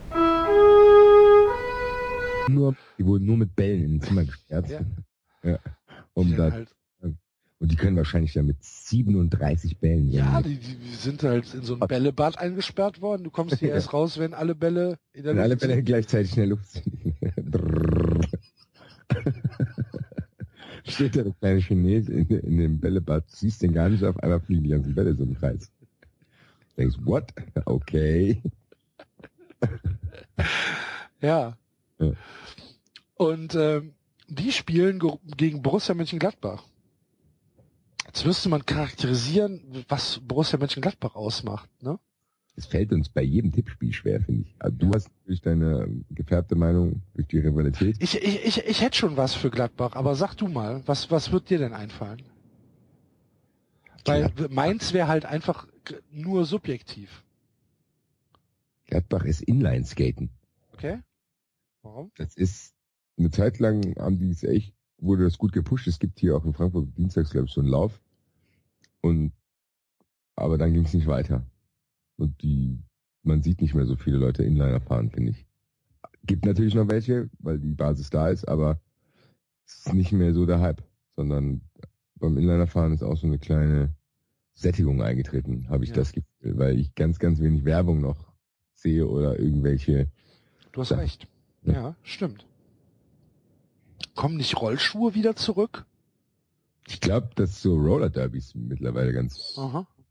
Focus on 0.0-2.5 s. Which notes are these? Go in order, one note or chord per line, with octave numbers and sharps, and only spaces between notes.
E4
G#4
B4
B4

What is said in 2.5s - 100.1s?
nur, die wurden nur mit Bällen in ein Zimmer gesperrt. Ja. Ja. Um Die da, halt, und die können wahrscheinlich dann mit 37 Bällen ja, jonglieren. die, die sind halt in so ein Bällebad eingesperrt worden. Du kommst hier Ja. erst raus, wenn alle Bälle in der Wenn alle Luft Bälle sind. gleichzeitig in der Luft sind. Steht da der kleine Chinese in, in dem Bällebad, siehst den gar nicht, auf einmal fliegen die ganzen Bälle so im Kreis. Denkst, what? Okay. Ja. Ja. Und ähm, die spielen ge- gegen Borussia Mönchengladbach. Jetzt müsste man charakterisieren, was Borussia Mönchengladbach ausmacht. Ne? Es fällt uns bei jedem Tippspiel schwer, finde ich. Also du hast durch deine gefärbte Meinung, durch die Rivalität. Ich, ich, ich, ich hätte schon was für Gladbach, aber sag du mal, was, was wird dir denn einfallen? Weil meins wäre halt einfach nur subjektiv. Gladbach ist Inlineskaten. Okay? Warum? Das ist eine Zeit lang haben die es echt, wurde das gut gepusht. Es gibt hier auch in Frankfurt dienstags, glaube ich, so einen Lauf. Und aber dann ging es nicht weiter. Und die, man sieht nicht mehr so viele Leute Inliner fahren, finde ich. Gibt natürlich noch welche, weil die Basis da ist, aber es ist nicht mehr so der Hype, sondern beim Inlinerfahren ist auch so eine kleine Sättigung eingetreten, habe ich Ja. das Gefühl, weil ich ganz, ganz wenig Werbung noch sehe oder irgendwelche. Du hast Ja. recht. Ja, stimmt. Kommen nicht Rollschuhe wieder zurück? Ich glaube, dass so Roller Derbys mittlerweile ganz Aha.